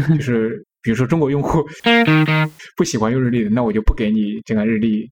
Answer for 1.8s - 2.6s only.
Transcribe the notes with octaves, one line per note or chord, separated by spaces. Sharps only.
A#3
D#3
D#3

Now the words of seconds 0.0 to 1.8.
就是。比如说中国用户